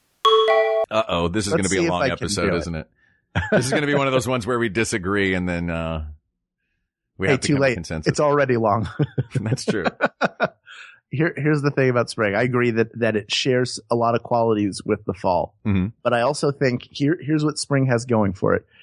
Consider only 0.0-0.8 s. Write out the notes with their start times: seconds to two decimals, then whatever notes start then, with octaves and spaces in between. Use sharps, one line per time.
0.25 A4 C#6
0.48 E5 G5